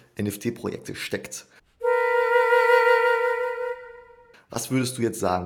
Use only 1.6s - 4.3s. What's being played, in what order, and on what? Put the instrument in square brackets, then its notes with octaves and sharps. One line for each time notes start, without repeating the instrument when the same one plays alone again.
[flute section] A#4 B4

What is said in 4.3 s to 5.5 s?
was würdest du jetzt sagen?